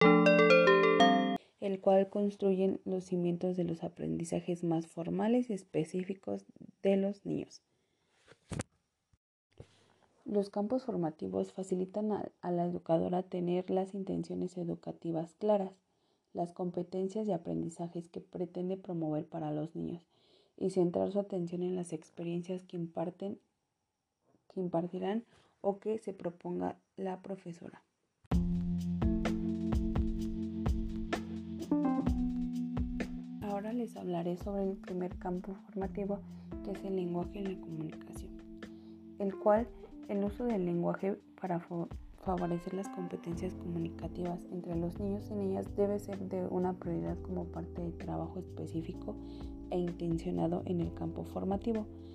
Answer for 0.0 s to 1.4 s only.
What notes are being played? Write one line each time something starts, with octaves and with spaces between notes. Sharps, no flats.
F3 A3 D4 A4
D5
A4
C5
G4
A4
G3 C4 F5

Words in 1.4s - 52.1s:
el cual construyen los cimientos de los aprendizajes más formales y específicos de los niños. Los campos formativos facilitan a, la educadora tener las intenciones educativas claras, las competencias y aprendizajes que pretende promover para los niños y centrar su atención en las experiencias que imparten, que impartirán o que se proponga la profesora. Ahora les hablaré sobre el primer campo formativo que es el lenguaje y la comunicación, el cual el uso del lenguaje para favorecer las competencias comunicativas entre los niños y niñas debe ser de una prioridad como parte de trabajo específico e intencionado en el campo formativo,